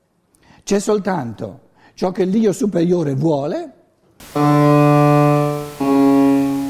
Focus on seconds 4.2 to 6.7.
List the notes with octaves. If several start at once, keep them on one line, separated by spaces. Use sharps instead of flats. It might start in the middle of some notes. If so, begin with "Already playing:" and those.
D3
C#3